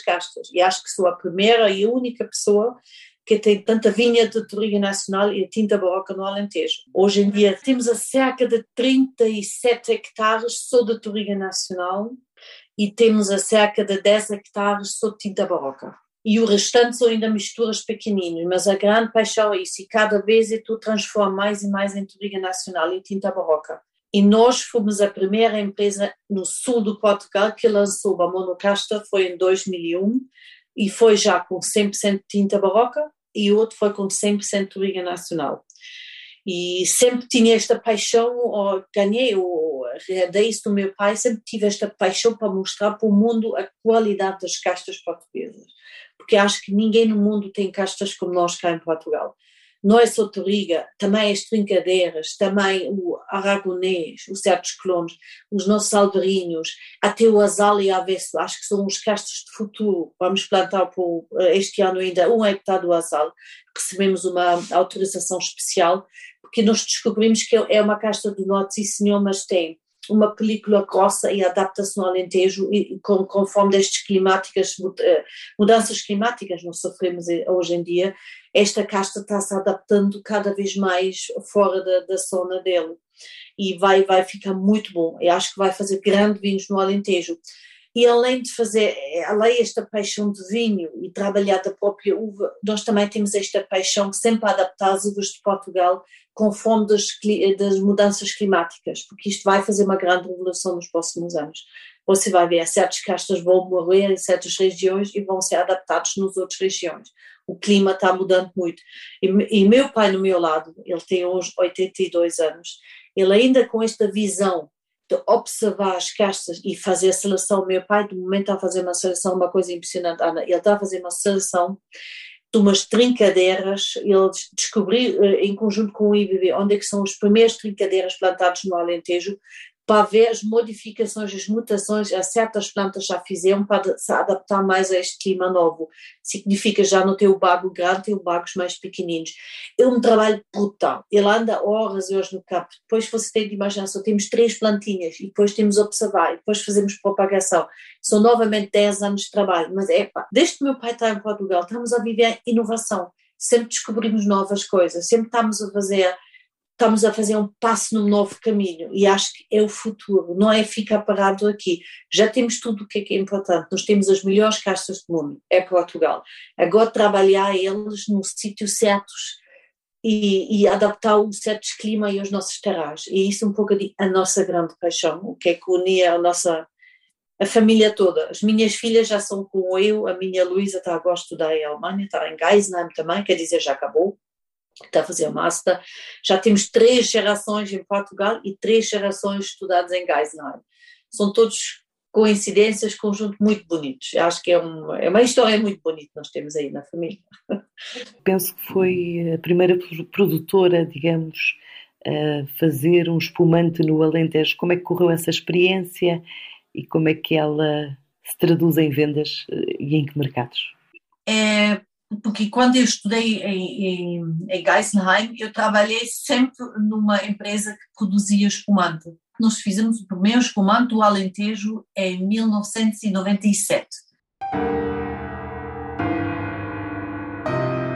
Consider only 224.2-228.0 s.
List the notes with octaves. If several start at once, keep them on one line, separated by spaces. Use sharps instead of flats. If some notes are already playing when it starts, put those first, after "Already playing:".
G5
E1 D2 D3 G3 A#3 F#5
G#1 G2 E3 F5
C2 C3 F3 D#5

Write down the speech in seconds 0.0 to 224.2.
castas. E acho que sou a primeira e a única pessoa que tem tanta vinha de Toriga Nacional e a tinta barroca no Alentejo. Hoje em dia temos a cerca de 37 hectares só de Toriga Nacional e temos a cerca de 10 hectares só de tinta barroca. E o restante são ainda misturas pequeninas, mas a grande paixão é isso, e cada vez tu transforma mais e mais em Toriga Nacional e tinta barroca. E nós fomos a primeira empresa no sul do Portugal que lançou a monocasta, foi em 2001, e foi já com 100% tinta barroca, e outro foi com 100% Liga Nacional. E sempre tinha esta paixão, ou ganhei, ou herdei isso do meu pai, sempre tive esta paixão para mostrar para o mundo a qualidade das castas portuguesas. Porque acho que ninguém no mundo tem castas como nós cá em Portugal não é só Toriga, também as trincadeiras, também o aragonês, os certos clones, os nossos alberinhos, até o azal e avesso, acho que são os castos de futuro. Vamos plantar por, eh, este ano ainda um hectare do azal, recebemos uma autorização especial, porque nós descobrimos que é uma casta do norte, sim senhor, mas tem uma película grossa e adapta-se no Alentejo e com, conforme destas climáticas, eh, mudanças climáticas nós sofremos hoje em dia, esta casta está se adaptando cada vez mais fora da, da zona dele e vai, vai ficar muito bom. Eu acho que vai fazer grandes vinhos no Alentejo. E além de fazer, além desta paixão de vinho e trabalhar da própria uva, nós também temos esta paixão sempre adaptar as uvas de Portugal conforme das, das mudanças climáticas, porque isto vai fazer uma grande revolução nos próximos anos. Você vai ver, certas castas vão morrer em certas regiões e vão ser adaptados nas outras regiões. O clima está mudando muito. E, e meu pai, no meu lado, ele tem hoje 82 anos, ele ainda com esta visão observar as castas e fazer a seleção. Meu pai, de momento, está a fazer uma seleção, uma coisa impressionante, Ana. Ele está a fazer uma seleção de umas trincadeiras, ele descobriu, eh, em conjunto com o IBB, onde é que são os primeiros trincadeiras plantados no Alentejo, para ver as modificações, as mutações a certas plantas já fizeram para se adaptar mais a este clima novo. Significa já não ter o bago grande, ter bagos mais pequeninos. É um trabalho brutal. Ele anda horas e horas no campo. Depois você tem de imaginar, só temos três plantinhas e depois temos observar e depois fazemos propagação. São novamente 10 anos de trabalho. Mas é pá, desde que meu pai está em Portugal, estamos a viver inovação. Sempre descobrimos novas coisas, sempre estamos a fazer estamos a fazer um passo num novo caminho e acho que é o futuro, não é ficar parado aqui. Já temos tudo o que é, é importante, nós temos as melhores castas do mundo, é Portugal. Agora trabalhar eles nos sítios certos e, e, adaptar o certos clima e os nossos terras. E isso é um pouco de, a nossa grande paixão, o que é que unia a nossa a família toda. As minhas filhas já são como eu, a minha Luísa está agora a estudar em Alemanha, está em Geisenheim também, quer dizer, já acabou está a fazer o master. Já temos três gerações em Portugal e três gerações estudadas em Geisenheim. São todos coincidências, conjunto muito bonitos. Acho que é uma, é uma história muito bonita que nós temos aí na família. Penso que foi a primeira produtora, digamos, a fazer um espumante no Alentejo. Como é que correu essa experiência e como é que ela se traduz em vendas eh, e em que mercados? É, porque quando eu estudei em, em, em Geisenheim, eu trabalhei sempre numa empresa que produzia espumante. Nós fizemos o primeiro espumante do Alentejo em 1997.